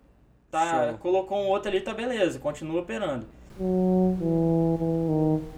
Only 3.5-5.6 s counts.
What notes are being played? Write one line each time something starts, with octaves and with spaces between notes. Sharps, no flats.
F#3
E3
E3
D#3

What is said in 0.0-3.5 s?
Tá, colocou um outro ali, tá beleza, continua operando.